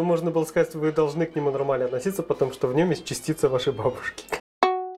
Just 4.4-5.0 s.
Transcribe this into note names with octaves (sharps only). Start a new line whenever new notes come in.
F#4